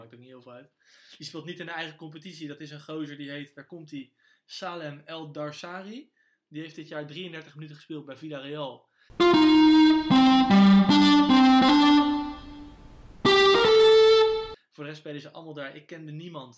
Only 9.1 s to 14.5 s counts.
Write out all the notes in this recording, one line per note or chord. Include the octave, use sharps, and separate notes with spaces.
F4
D#4
C4
G3
D4
C4
C4
D4
G4
A#4
A4